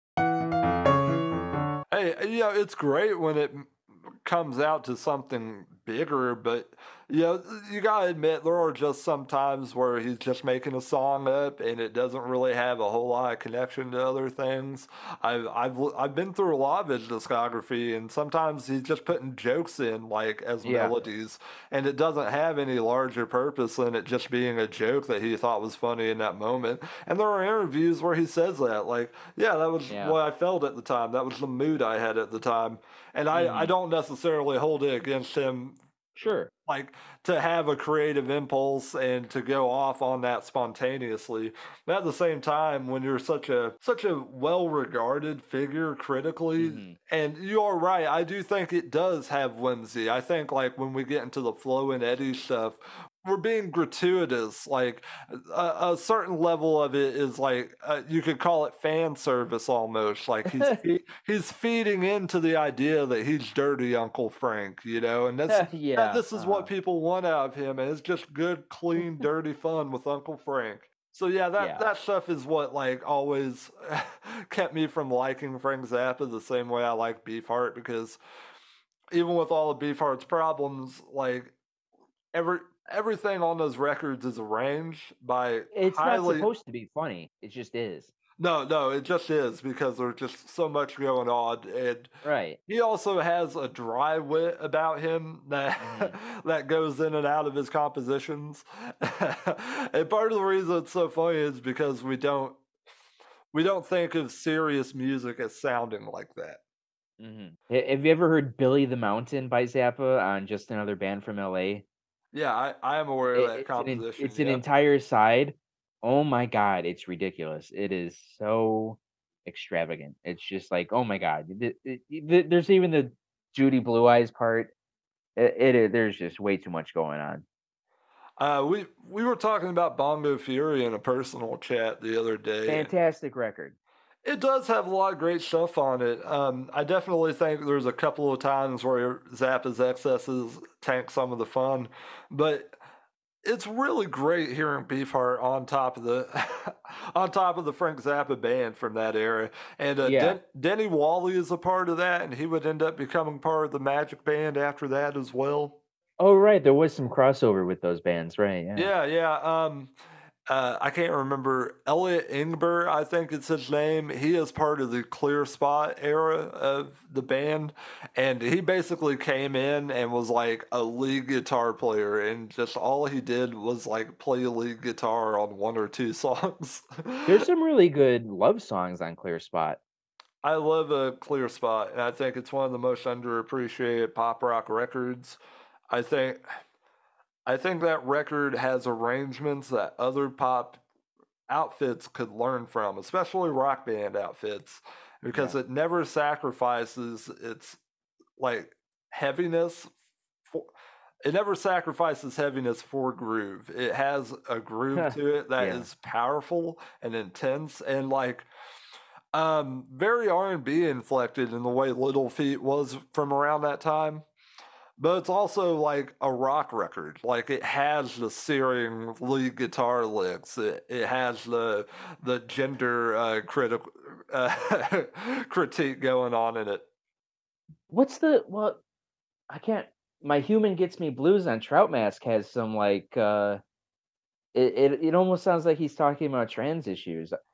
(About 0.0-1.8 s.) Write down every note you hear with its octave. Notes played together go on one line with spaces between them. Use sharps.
E3 F#5
E3
F5
F2
C#3 C#5
E3
F2
D3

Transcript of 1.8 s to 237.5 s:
Hey, yeah, it's great when it comes out to something bigger, but you know, you gotta admit there are just some times where he's just making a song up and it doesn't really have a whole lot of connection to other things. I've I've I've been through a lot of his discography, and sometimes he's just putting jokes in like as Yeah. melodies, and it doesn't have any larger purpose than it just being a joke that he thought was funny in that moment. And there are interviews where he says that, like, yeah, that was Yeah. what I felt at the time. That was the mood I had at the time. And I, I hmm don't necessarily hold it against him, Sure. like to have a creative impulse and to go off on that spontaneously. But at the same time, when you're such a such a well regarded figure critically, hmm and you are right, I do think it does have whimsy. I think like when we get into the Flo and Eddie stuff, we're being gratuitous. Like a, a certain level of it is like uh, you could call it fan service almost. Like he's fe- he's feeding into the idea that he's dirty Uncle Frank, you know, and that's that, yeah. this is what Uh, people want out of him, and it's just good, clean, dirty fun with Uncle Frank. So yeah, that yeah. that stuff is what like always kept me from liking Frank Zappa the same way I like Beefheart because even with all of Beefheart's problems, like every everything on those records is arranged by It's not supposed to be funny. It just is. no, no, it just is because there's just so much going on and Right. he also has a dry wit about him that hmm that goes in and out of his compositions. and part of the reason it's so funny is because we don't we don't think of serious music as sounding like that. hmm Have you ever heard Billy the Mountain by Zappa on just another band from LA? Yeah, I, I am aware of that it's an composition. it's an entire side. Oh my god, it's ridiculous. It is so extravagant. It's just like, oh my god. Th- th- th- There's even the Judy Blue Eyes part. It, there's just way too much going on. Uh, we we were talking about Bongo Fury in a personal chat the other day. Fantastic record. It does have a lot of great stuff on it. Um, I definitely think there's a couple of times where Zappa's excesses tank some of the fun, but it's really great hearing Beefheart on top of the on top of the Frank Zappa band from that era. And uh, Yeah. Den- Denny Walley is a part of that, and he would end up becoming part of the Magic Band after that as well. Oh right, there was some crossover with those bands, right? Yeah. Yeah, yeah. Um, uh, I can't remember Elliot Ingber. I think it's his name. He is part of the Clear Spot era of the band, and he basically came in and was like a lead guitar player, and just all he did was like play lead guitar on one or two songs. There's some really good love songs on Clear Spot. I love a clear spot, and I think it's one of the most underappreciated pop rock records. I think, I think that record has arrangements that other pop outfits could learn from, especially rock band outfits, because yeah. it never sacrifices its like heaviness. For, it never sacrifices heaviness for groove. It has a groove to it that yeah. is powerful and intense, and like um, very R and B inflected in the way Little Feat was from around that time. But it's also like a rock record. Like it has the searing lead guitar licks. It, it has the the gender uh, critical uh, critique going on in it. What's the well? I can't. My human gets me blues on Trout Mask has some like. uh it, it, it almost sounds like he's talking about trans issues